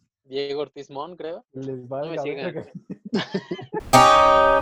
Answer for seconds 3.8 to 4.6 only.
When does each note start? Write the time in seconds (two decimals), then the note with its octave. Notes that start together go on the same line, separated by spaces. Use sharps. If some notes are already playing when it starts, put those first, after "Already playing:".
3.93 C#4 D#4 G4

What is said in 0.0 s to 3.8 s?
Diego Ortiz Mon, creo. les va No me sigan. verga.